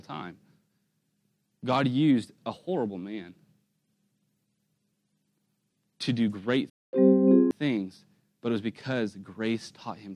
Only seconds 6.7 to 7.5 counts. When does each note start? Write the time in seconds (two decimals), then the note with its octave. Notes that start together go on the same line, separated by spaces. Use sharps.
6.93 G3 C4 G4 C5
7.28 C4 F4 G#4